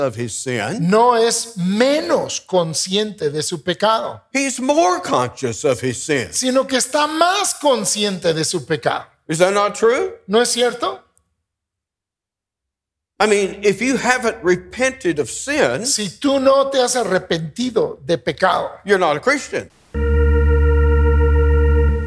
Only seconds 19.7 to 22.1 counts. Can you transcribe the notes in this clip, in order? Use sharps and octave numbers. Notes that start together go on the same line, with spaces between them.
D2 A#4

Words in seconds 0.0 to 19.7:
of his sin. no es menos consciente de su pecado, He's more conscious of his sin. sino que está más consciente de su pecado. Is that not true? ¿No es cierto? I mean, if you haven't repented of sin, Si tú no te has arrepentido de pecado, you're not a Christian.